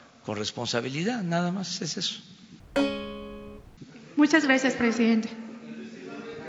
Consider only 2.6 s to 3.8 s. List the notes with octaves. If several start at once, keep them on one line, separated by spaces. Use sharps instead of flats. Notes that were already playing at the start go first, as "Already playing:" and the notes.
G#3 C#4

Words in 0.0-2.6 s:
con responsabilidad, nada más es eso.